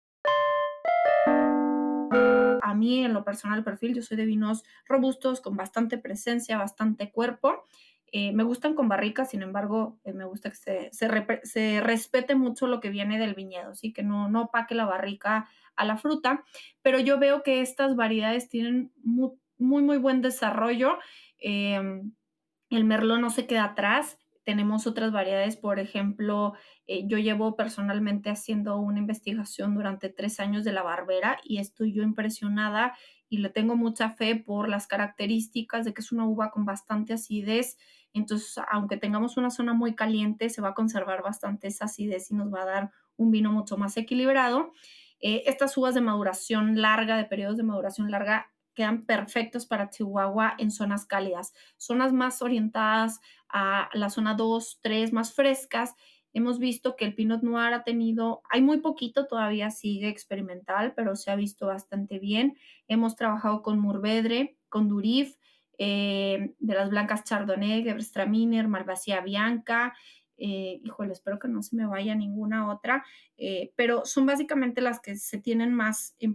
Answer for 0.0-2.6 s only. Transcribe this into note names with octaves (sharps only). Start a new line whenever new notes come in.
D5 C6
E5 F5
D5 D#5
B3 D4
A3 C4 B4 F6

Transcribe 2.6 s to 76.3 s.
a mí en lo personal el perfil. Yo soy de vinos robustos con bastante presencia, bastante cuerpo. Eh, me gustan con barrica, sin embargo, eh, me gusta que se, se, respete mucho lo que viene del viñedo, ¿sí? que no, no la barrica a la fruta, pero yo veo que estas variedades tienen muy, muy, buen desarrollo. Em, el merlot no se queda atrás. Tenemos otras variedades, por ejemplo, eh, yo llevo personalmente haciendo una investigación durante tres años de la barbera y estoy yo impresionada y le tengo mucha fe por las características de que es una uva con bastante acidez, entonces, aunque tengamos una zona muy caliente, se va a conservar bastante esa acidez y nos va a dar un vino mucho más equilibrado. Eh, estas uvas de maduración larga, de periodos de maduración larga, quedan perfectos para Chihuahua en zonas cálidas. Zonas más orientadas a la zona 2, 3, más frescas. Hemos visto que el Pinot Noir ha tenido, hay muy poquito, todavía sigue experimental, pero se ha visto bastante bien. Hemos trabajado con Murvedre, con Durif, eh, de las blancas Chardonnay, Gewürztraminer, Malvasía Bianca, eh, híjole, espero que no se me vaya ninguna otra, eh, pero son básicamente las que se tienen más en